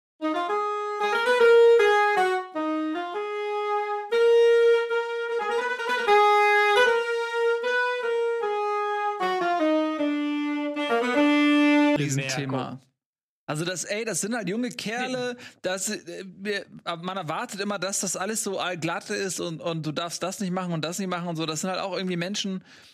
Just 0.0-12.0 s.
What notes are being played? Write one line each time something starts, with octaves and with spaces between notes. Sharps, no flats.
D#4
F4
G#4
G#4
A#4
B4
A#4
G#4
F#4
D#4
F4
G#4
A#4
A#4
A#4
G#4
A#4
B4
B4
A#4
B4
A#4
G#4
B4
A#4
B4
A#4
G#4
F#4
F4
D#4
D4
D4
A#3
B3
D4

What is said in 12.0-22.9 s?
Riesenthema. Also das, ey, das sind halt junge Kerle, das, äh, wir, man erwartet immer, dass das alles so allglatt ist und, und du darfst das nicht machen und das nicht machen und so. Das sind halt auch irgendwie Menschen